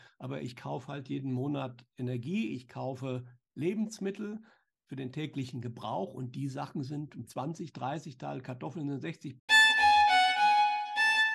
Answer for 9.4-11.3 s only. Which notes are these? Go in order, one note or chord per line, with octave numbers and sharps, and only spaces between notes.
A5
G#5
F#5
G#5
A5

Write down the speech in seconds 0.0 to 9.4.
Aber ich kaufe halt jeden Monat Energie, ich kaufe Lebensmittel für den täglichen Gebrauch und die Sachen sind um 20, 30 Teil Kartoffeln sind 60